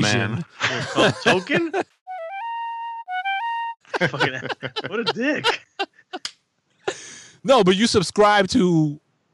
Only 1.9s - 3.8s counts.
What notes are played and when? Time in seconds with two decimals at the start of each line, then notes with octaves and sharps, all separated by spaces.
2.07 F#5
2.18 E5
2.30 G5
2.41 A#5
3.08 F#5
3.24 G5
3.40 A#5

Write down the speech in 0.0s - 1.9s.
man. Oh, token?